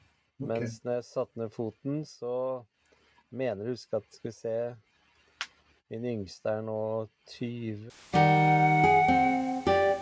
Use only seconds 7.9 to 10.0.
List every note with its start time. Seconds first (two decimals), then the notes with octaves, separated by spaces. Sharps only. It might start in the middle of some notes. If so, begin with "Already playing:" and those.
8.13 D#3 G3 F#5
8.84 G#4
9.08 C4
9.67 G4 D5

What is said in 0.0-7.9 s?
Okay. Mens når jeg satte ned foten, så mener jeg å huske at Skal vi se Min yngste er nå 20